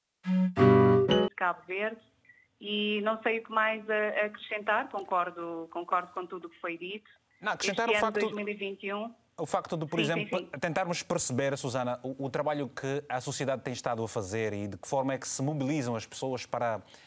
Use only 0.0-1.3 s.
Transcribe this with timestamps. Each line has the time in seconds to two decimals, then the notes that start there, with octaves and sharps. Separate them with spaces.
0.25 F#3
0.57 G2 B2 G3 G4
1.09 F#3 G#3 B4 F#7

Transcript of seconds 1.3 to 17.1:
de Cabo Verde e não sei o que mais a, acrescentar, concordo, concordo com tudo o que foi dito. Não, acrescentar este o facto. 2021, o facto de, por sim, exemplo, sim, sim. tentarmos perceber, Susana, o, o, trabalho que a sociedade tem estado a fazer e de que forma é que se mobilizam as pessoas para.